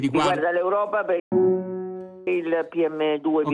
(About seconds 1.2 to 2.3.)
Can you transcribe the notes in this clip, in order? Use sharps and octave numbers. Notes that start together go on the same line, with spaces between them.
F#3